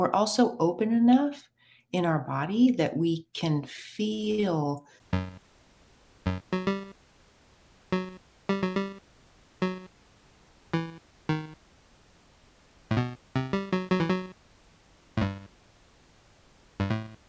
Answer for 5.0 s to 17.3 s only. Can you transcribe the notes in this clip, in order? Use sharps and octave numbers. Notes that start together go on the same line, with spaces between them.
F#2
F#2
F#3
G3
F#3
G3
F#3
G3
F#3
E3
D#3
A2
B2
C3
G3
F#3
F#3
E3
F#3
A2
G2
G2
A2